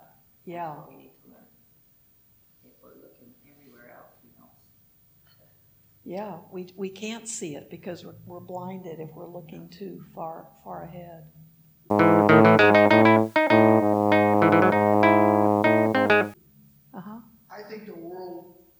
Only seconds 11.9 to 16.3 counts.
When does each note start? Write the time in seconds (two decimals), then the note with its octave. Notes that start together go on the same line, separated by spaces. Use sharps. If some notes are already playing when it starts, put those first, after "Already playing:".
Already playing: G#2
11.99 E3
12.29 A2 D#3
12.45 E3
12.59 G#2 G#3
12.75 D#4
12.90 A2 D#4
13.05 E4
13.36 D#4
13.50 A2 D#4
13.82 G#2
14.12 D#4
14.42 E3
14.52 E3
14.62 F#3
14.72 G#2 D#4
15.03 E4
15.64 A2 D#4
15.94 G#2 C4
16.10 G#3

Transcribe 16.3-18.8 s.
Uh huh. I think the world,